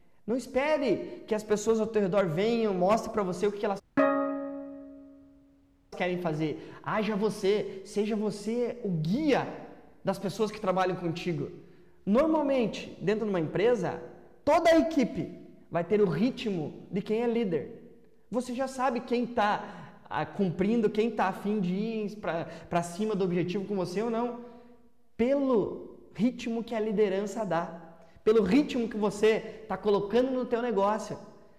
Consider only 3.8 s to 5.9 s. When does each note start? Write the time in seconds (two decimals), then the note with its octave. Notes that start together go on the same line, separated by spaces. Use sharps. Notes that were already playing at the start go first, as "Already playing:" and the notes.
3.97 C#4 D#5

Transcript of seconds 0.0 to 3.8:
Não espere que as pessoas ao teu redor venham, mostrem para você o que elas